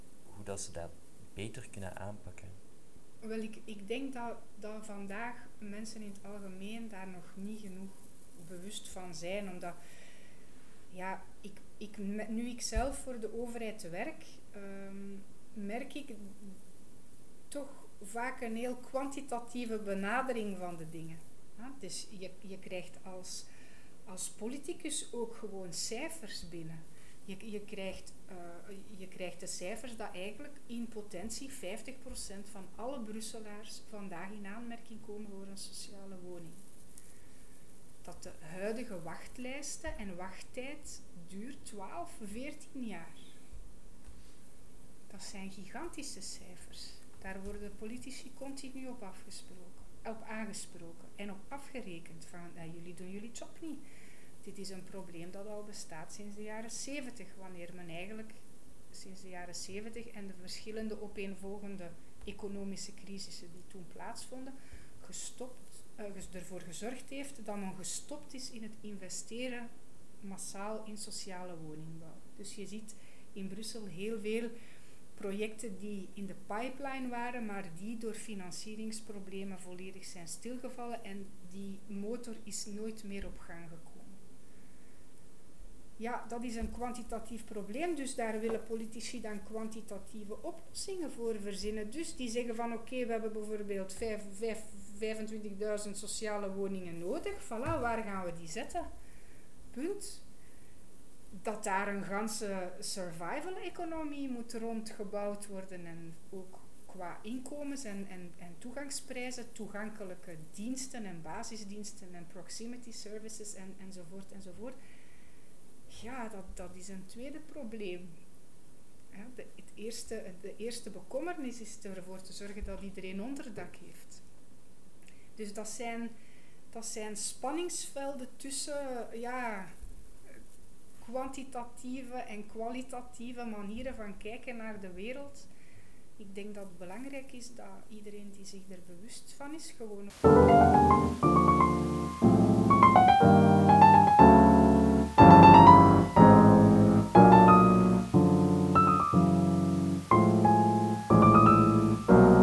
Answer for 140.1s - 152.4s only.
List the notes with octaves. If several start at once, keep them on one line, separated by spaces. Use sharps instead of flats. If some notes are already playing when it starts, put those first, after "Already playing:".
E1 D#2 D3 G3 A#3 A4
B4
F5
F#5
G#5
C6
D#2 D3 F3 D6
C#6
C#6
C6
B1 A2 F3 G#3 C4
C#6
C6
F#5
G5
G2 D#3 G3 A#3
G#5
A5
G#5
G#5
D2 C#3 F#3 A3 A5
G1 F2 C#3 E3 G3 A5
A5
A5
A#5
B5
A1 G#2 E3 G#3 C4 A#5
B1 A#2 F#3 A#3 D4 G#5
A5
D#6
F#2 D3 F3
E6
D#6
D6
F#2 C#3 E3
A2 F3 G#3 C6
G#5
A#1 A2 E3 G#3 D6
D6
D#6
E6
C2 B2 F#3 A#3